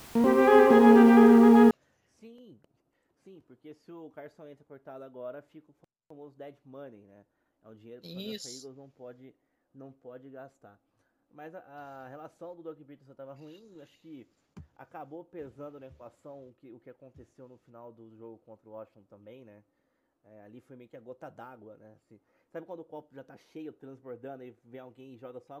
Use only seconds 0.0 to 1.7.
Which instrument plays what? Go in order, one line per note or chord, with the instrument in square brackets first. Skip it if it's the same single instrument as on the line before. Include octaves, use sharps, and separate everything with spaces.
[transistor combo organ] A#3
[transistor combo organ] C4 [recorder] G4
[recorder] G4
G#4
G4
[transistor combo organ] A#3 [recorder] G#4
[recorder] G#4
G4
G4
G#4
G4
G#4
G#4